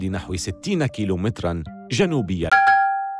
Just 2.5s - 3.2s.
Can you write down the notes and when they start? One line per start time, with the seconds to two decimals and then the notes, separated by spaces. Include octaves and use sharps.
2.52 G5 F6 G#6
2.67 G5 F6 G#6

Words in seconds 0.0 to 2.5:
نحو 60 كيلومتراً جنوبي